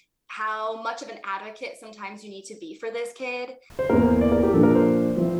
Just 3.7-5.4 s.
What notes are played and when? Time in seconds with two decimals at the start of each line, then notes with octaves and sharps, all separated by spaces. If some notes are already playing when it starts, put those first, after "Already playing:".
3.79 C5
3.89 E2 E3 A#3 A#4
4.06 C5
4.21 D5
4.32 A#4
4.43 G4
4.53 A#2 F3 A#3 D4 A4
4.63 A#4
4.75 C5
5.17 F3 C4 E4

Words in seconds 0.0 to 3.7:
how much of an advocate sometimes you need to be for this kid.